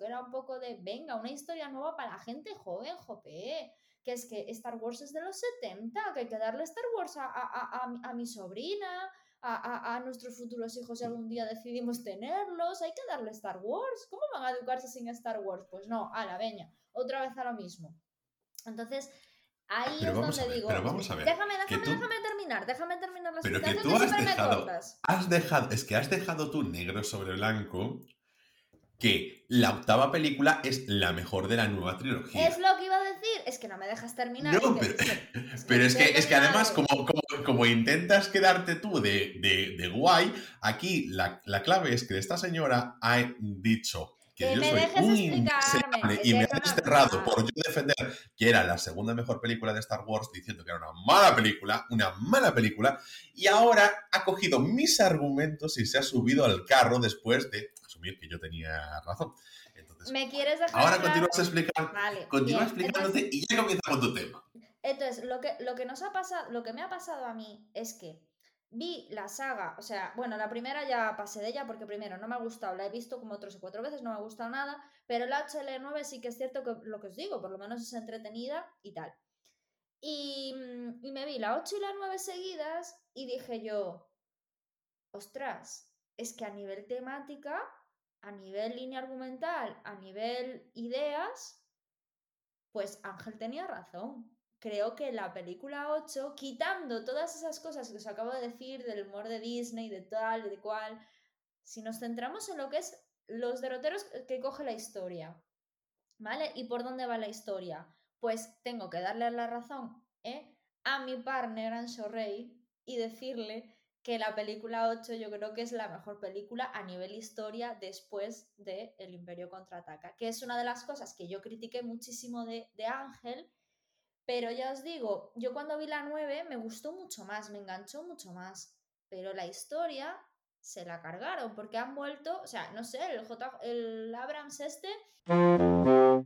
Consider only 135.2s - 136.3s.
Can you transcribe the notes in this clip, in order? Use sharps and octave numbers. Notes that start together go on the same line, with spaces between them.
F3
F2
C3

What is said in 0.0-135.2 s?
era un poco de, venga, una historia nueva para gente joven, jope, que es que Star Wars es de los 70, que hay que darle Star Wars a, mi sobrina, a, nuestros futuros hijos si algún día decidimos tenerlos, hay que darle Star Wars. ¿Cómo van a educarse sin Star Wars? Pues no, a la veña, otra vez a lo mismo. Entonces, Ahí es donde digo. Pero vamos a ver. Déjame, déjame, déjame terminar, déjame terminar las Pero que tú has dejado, has dejado. Es que has dejado tú negro sobre blanco que la octava película es la mejor de la nueva trilogía. Es lo que a es que no me dejas terminar. No, pero, es, que, es que además, como, como, intentas quedarte tú de, de, de guay, aquí la, la, clave es que esta señora ha dicho que, yo soy un inseable y me ha desterrado por yo defender que era la segunda mejor película de Star Wars diciendo que era una mala película, una mala película, y ahora ha cogido mis argumentos y se ha subido al carro después de asumir que yo tenía razón. Entonces, ¿Me quieres dejar ahora continúas explicando, vale, continúa explicándote y ya comienza con tu tema. Entonces, lo que, lo que nos ha pasado, lo que me ha pasado a mí es que vi la saga, o sea, bueno, la primera ya pasé de ella porque primero no me ha gustado, la he visto como tres o cuatro veces, no me ha gustado nada, pero la HL9 sí que es cierto que lo que os digo, por lo menos es entretenida y tal. Y, mm, y me vi la 8 y la 9 seguidas y dije yo, ostras, es que a nivel temática, a nivel línea argumental, a nivel ideas, pues Ángel tenía razón creo que la película 8, quitando todas esas cosas que os acabo de decir del humor de Disney, de tal, de cual, si nos centramos en lo que es los derroteros que coge la historia, ¿vale? ¿Y por dónde va la historia? Pues tengo que darle la razón ¿eh? a mi partner Ancho Rey y decirle que la película 8 yo creo que es la mejor película a nivel historia después de El Imperio Contraataca, que es una de las cosas que yo critiqué muchísimo de, de Ángel pero ya os digo, yo cuando vi la 9 me gustó mucho más, me enganchó mucho más. Pero la historia se la cargaron porque han vuelto, o sea, no sé, el, J, el Abrams este